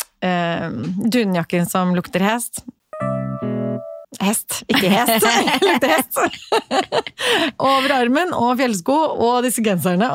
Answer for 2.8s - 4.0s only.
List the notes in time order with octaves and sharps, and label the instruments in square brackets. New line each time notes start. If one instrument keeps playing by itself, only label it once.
[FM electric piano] D#5
[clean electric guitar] C2 [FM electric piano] D5 E5
[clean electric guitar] B2 G#3